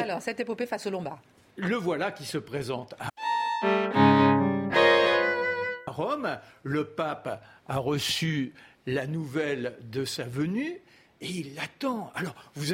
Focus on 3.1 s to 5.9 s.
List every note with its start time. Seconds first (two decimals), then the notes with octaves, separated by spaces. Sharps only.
3.20 A5 A#5
3.63 G3 A3
3.94 G#2 C#3 G#3 C#4 D#4
4.37 G3
4.71 F4 G#4 A#4 C5 C#5 D#5
5.10 B4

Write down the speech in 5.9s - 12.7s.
Rome. Le pape a reçu la nouvelle de sa venue et il l'attend. Alors, vous